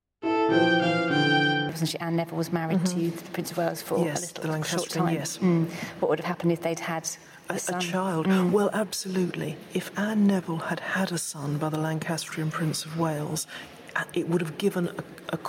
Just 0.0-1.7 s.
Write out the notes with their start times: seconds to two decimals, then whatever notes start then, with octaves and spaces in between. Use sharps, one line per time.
0.23 E4 A4
0.48 E3
0.52 F3 G5
0.82 E3 F5
1.10 D3 G5